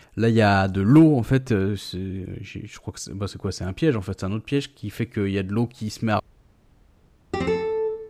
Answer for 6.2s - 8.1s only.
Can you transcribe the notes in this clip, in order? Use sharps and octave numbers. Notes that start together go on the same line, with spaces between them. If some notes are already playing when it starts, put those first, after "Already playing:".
G4
C4
A4